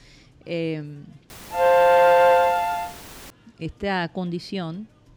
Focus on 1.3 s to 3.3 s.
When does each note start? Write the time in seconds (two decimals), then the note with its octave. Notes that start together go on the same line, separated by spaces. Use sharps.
1.54 C5 F5 A5